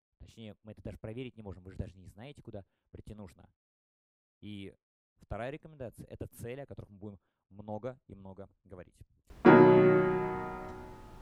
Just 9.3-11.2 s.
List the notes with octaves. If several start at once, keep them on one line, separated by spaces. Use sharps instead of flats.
B2 D#3 F#3 A#3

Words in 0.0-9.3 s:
Точнее, мы это даже проверить не можем, вы же даже не знаете, куда прийти нужно. И вторая рекомендация– это цели, о которых мы будем много и много говорить.